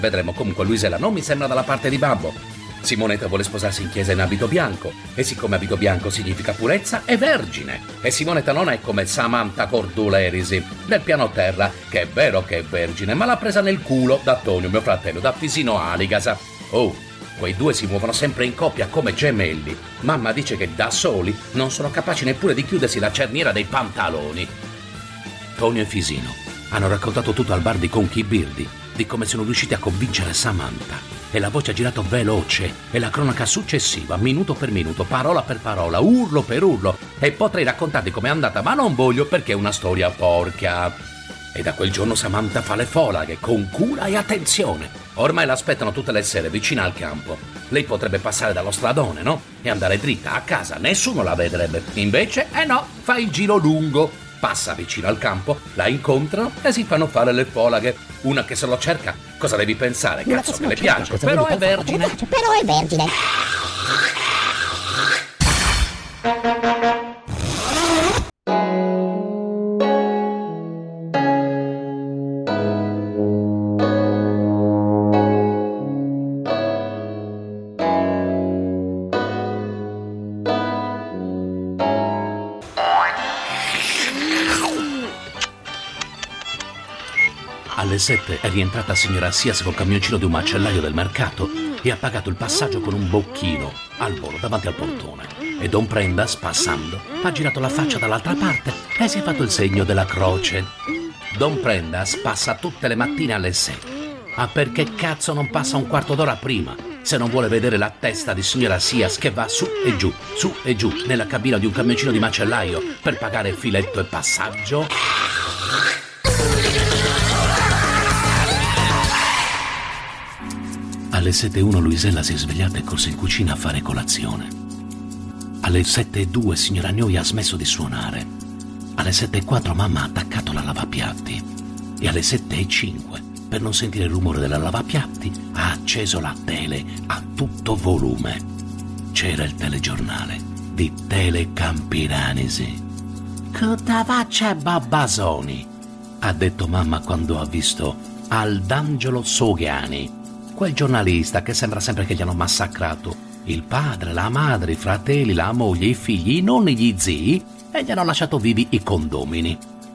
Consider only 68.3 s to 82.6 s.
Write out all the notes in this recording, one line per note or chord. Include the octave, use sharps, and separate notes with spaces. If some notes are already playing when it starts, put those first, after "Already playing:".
F#3 G#3 E4 G#4 B4
G#3
C#4 F#4 C#5
E3
C#3 C#4 G#4 C#5
C#3
G#2 B3 E4 B4
G#2
B3 F#4 C#5
C#4 F#4 C#5
C#3
G#2 B3 E4 C#5
F#2 E3 G#3 E4
G#2 B3 F#4 B4
G#2
B3 E4 B4
F#2
G#2 F#3 C#4 E4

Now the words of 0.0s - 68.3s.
vedremo comunque Luisella non mi sembra dalla parte di Babbo. Simonetta vuole sposarsi in chiesa in abito bianco e siccome abito bianco significa purezza è vergine e Simonetta non è come Samantha Cordulerisi nel piano terra che è vero che è vergine ma l'ha presa nel culo da Tonio mio fratello da Fisino Aligasa oh quei due si muovono sempre in coppia come gemelli. Mamma dice che da soli non sono capaci neppure di chiudersi la cerniera dei pantaloni. Tonio e Fisino hanno raccontato tutto al bar di Conchi Birdi di come sono riusciti a convincere Samantha. E la voce ha girato veloce e la cronaca successiva, minuto per minuto, parola per parola, urlo per urlo. E potrei raccontarti com'è andata, ma non voglio perché è una storia porca. E da quel giorno Samantha fa le folaghe con cura e attenzione. Ormai l'aspettano tutte le sere vicino al campo. Lei potrebbe passare dallo stradone, no? E andare dritta a casa, nessuno la vedrebbe. Invece, eh no, fa il giro lungo passa vicino al campo, la incontrano e si fanno fare le folaghe. Una che se lo cerca, cosa devi pensare? Cazzo che, le piace, però è vergine. Però è vergine.